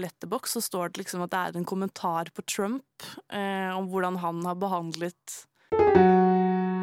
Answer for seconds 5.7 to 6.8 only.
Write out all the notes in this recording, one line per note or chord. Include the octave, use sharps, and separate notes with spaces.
A4
G#4
G4
F#3 F#4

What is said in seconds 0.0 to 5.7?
Letterbox, så står det liksom at det er en kommentar på Trump eh, om hvordan han har behandlet